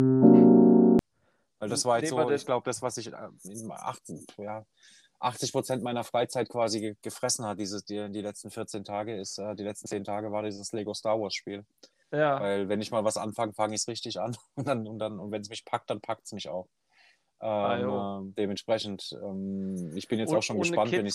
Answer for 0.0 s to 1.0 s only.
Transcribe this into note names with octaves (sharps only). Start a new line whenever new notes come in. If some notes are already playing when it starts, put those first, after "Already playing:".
Already playing: C3
F#3 A#3 D4